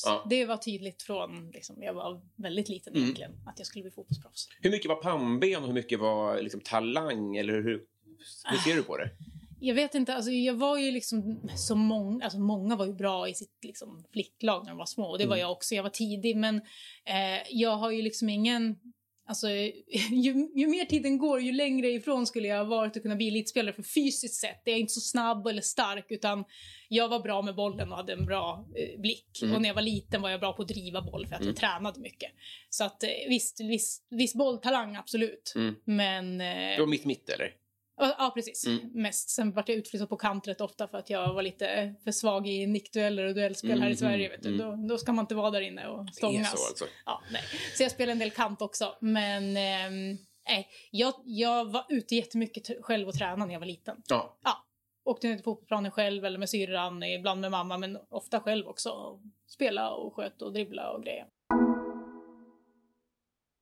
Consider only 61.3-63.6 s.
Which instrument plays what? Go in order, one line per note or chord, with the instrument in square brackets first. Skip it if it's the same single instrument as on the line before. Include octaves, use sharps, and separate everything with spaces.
[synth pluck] A#3 B3 E4 G#4 B4